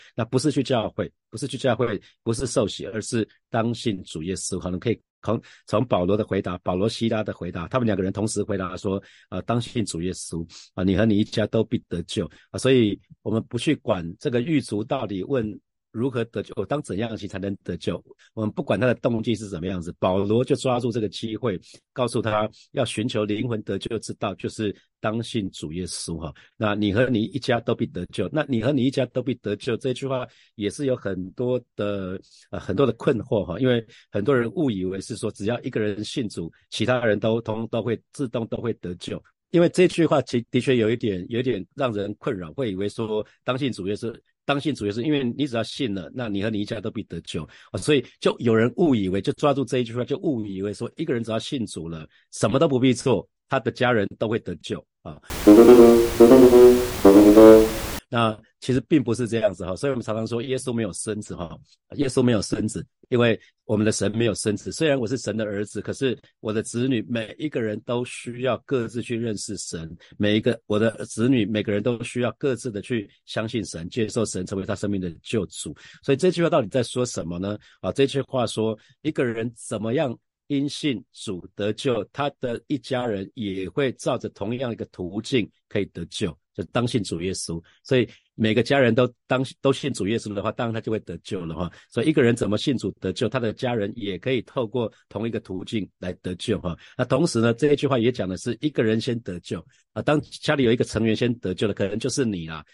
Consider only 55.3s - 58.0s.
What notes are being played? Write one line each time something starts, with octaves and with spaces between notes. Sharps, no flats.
G#2
A#2
B2
A#2
A#2
C3
B2
B2
G2
G#2
G#2
A2